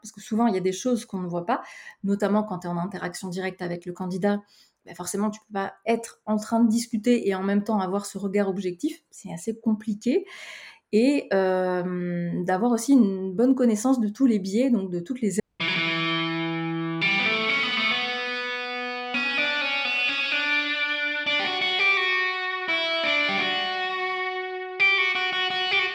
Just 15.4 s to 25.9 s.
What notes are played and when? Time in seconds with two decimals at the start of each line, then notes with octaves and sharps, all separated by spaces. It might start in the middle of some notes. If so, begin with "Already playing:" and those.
15.60 E3
15.68 F#3
15.76 E3
17.01 G3
17.20 B3
17.26 A3
17.49 C#4
17.63 B3
17.77 A3
17.91 B3
19.14 C#4
19.38 D4
19.61 C#4
19.85 B3
20.09 C#4
20.32 D4
21.26 D4
21.40 G4
21.44 F#4
21.61 F#4
21.79 G4
21.97 F#4
22.68 E4
23.04 D4
23.29 G4
23.39 F#4
24.80 G4
24.98 F#4
25.15 F#4
25.33 F#4
25.51 F#4
25.71 G4
25.79 F#4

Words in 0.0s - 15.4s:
Parce que souvent il y a des choses qu'on ne voit pas, notamment quand tu es en interaction directe avec le candidat, bah, forcément tu peux pas être en train de discuter et en même temps avoir ce regard objectif. C'est assez compliqué et hem, d'avoir aussi une bonne connaissance de tous les biais, donc de toutes les